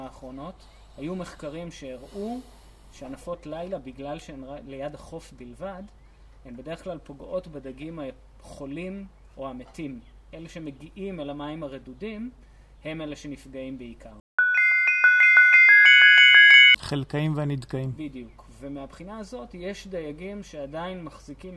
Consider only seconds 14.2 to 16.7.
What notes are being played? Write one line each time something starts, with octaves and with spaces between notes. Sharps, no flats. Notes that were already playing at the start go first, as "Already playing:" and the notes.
F#6
C7 D#7
F#6
C7 D#7
F#6
C7 D#7
F#6
C7 D#7
G#6
C#7 F#7
G#6
C#7 F#7
G#6
C#7 F#7